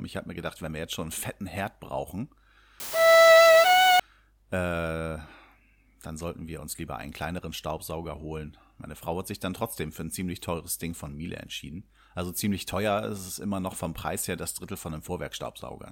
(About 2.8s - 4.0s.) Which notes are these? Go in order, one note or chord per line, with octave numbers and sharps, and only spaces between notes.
E5
F#5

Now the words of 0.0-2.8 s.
Ich habe mir gedacht, wenn wir jetzt schon einen fetten Herd brauchen,